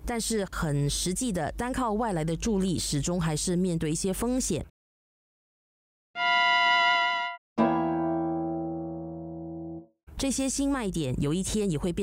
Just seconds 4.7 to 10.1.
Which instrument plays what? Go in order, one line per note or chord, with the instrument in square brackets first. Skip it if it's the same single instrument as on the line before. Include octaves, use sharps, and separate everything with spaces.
[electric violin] F5 B5
[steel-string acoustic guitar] E2 A#3 E4 C#5 G5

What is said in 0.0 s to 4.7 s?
但是很实际的，单靠外来的助力，始终还是面对一些风险。